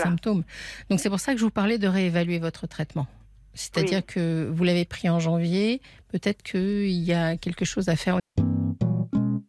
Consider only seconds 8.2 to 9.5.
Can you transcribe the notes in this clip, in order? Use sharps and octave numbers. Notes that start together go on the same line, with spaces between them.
G2 E3 A#3 C4
A#2 E3 F#3 G3
B2 G#3 C#4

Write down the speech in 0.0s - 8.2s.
symptômes. Donc c'est pour ça que je vous parlais de réévaluer votre traitement. C'est-à-dire Oui. que vous l'avez pris en janvier, peut-être qu'il y a quelque chose à faire au